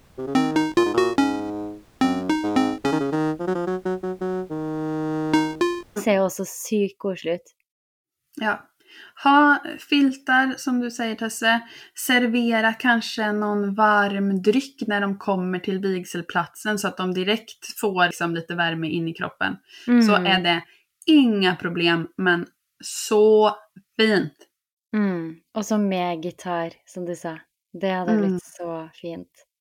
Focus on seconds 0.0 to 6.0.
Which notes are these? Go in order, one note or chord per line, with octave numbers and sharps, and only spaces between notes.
C3
C#3
D#3 C4
D#4
A#2 F4
G#2
A#2 F#4
G#2 C#4
F#2 C4
D#4
G#2
C4
C#3 C#4
D#3
C#3
D#3
F3
F#3
F3
F#3
F#3
F#3
F#3
D#3
D#4
F4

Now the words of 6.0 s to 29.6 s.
ser jo også sykt koselig ut. Ja. Ha filtar som du säger Tesse. Servera kanske någon varm dryck när de kommer till vigselplatsen så att de direkt får liksom lite värme in i kroppen. Så Mm. är det inga problem men så fint. Mm. Og så med gitar, som du sa. Det hadde Mm. blitt så fint.